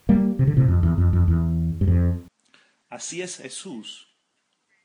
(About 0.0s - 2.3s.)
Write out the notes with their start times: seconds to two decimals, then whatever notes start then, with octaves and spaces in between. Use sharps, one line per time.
0.09 G3 A#3
0.39 C3
0.47 D3
0.57 A2 C3
0.68 F2
0.83 E2
0.98 F2
1.13 F2
1.28 E2
1.81 G2
1.88 F2